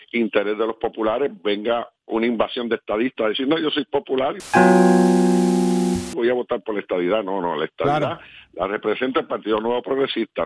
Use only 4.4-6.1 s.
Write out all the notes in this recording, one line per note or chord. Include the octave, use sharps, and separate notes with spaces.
F#3 B3 F4 G5 G#5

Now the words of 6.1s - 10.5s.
voy a votar por la estadidad. No, no, la estadidad la representa el Partido Nuevo Progresista.